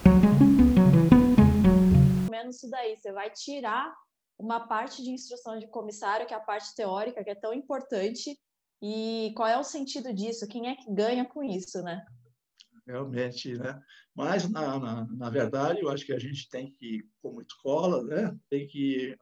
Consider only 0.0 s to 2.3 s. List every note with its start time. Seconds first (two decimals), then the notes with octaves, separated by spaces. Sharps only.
0.05 C#2 F#3
0.23 G#3
0.32 C#3
0.41 C#4
0.59 C#2 B3
0.76 F#3
0.85 C#3
0.93 E3
1.11 E1 B3
1.37 E2 C#3 G#3
1.64 E1 F#3
1.91 E2 C#3